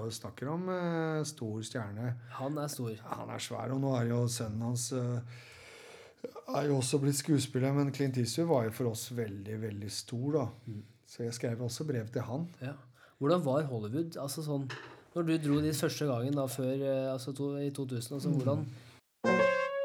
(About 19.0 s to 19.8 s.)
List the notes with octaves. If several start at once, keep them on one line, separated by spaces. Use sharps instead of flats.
A#2 F#3 C5
C#5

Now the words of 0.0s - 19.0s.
jo Snakker om uh, stor stjerne. Han er stor. Han er svær, og nå er jo sønnen hans uh, er jo også blitt skuespiller, men Clint Eastwood var jo for oss veldig, veldig stor, da. Mm. Så jeg skrev også brev til han. Ja. Hvordan var Hollywood? Altså sånn Når du dro dit første gangen da før eh, altså to, i 2000, altså hvordan